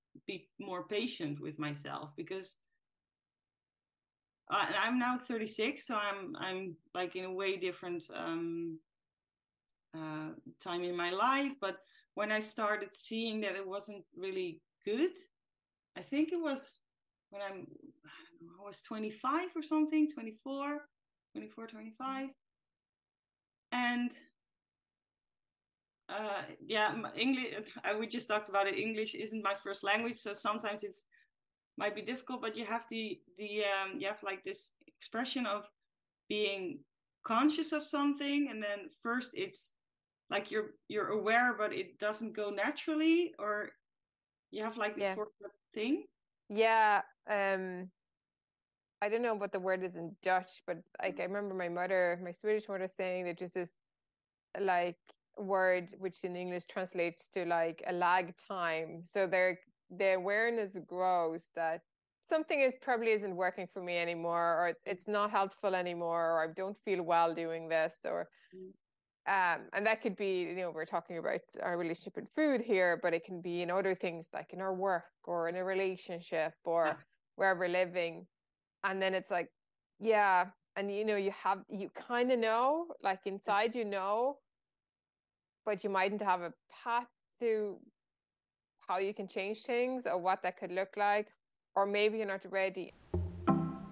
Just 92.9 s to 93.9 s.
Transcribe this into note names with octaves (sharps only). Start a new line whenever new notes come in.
F2
E3 G3 C4 E4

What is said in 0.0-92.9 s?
be more patient with myself because uh, I'm now 36, so I'm I'm like in a way different um, uh, time in my life. But when I started seeing that it wasn't really good, I think it was when I'm I, know, I was 25 or something, 24, 24, 25, and uh, yeah, English. We just talked about it. English isn't my first language, so sometimes it's might be difficult but you have the the um you have like this expression of being conscious of something and then first it's like you're you're aware but it doesn't go naturally or you have like this yeah. thing yeah um i don't know what the word is in dutch but like i remember my mother my swedish mother saying that just this like word which in english translates to like a lag time so they're the awareness grows that something is probably isn't working for me anymore or it's not helpful anymore or i don't feel well doing this or mm. um and that could be you know we're talking about our relationship and food here but it can be in other things like in our work or in a relationship or yeah. where we're living and then it's like yeah and you know you have you kind of know like inside you know but you mightn't have a path to how you can change things or what that could look like, or maybe you're not ready.